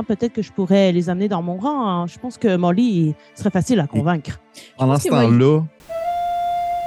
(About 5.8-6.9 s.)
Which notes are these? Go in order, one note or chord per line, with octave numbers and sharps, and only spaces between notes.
E5
F5